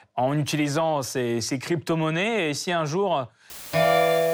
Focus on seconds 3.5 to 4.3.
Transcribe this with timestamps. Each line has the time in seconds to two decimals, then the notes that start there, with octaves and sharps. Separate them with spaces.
3.73 E3 D5 F5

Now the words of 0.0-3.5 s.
en utilisant ces, ces crypto-monnaies? Et si un jour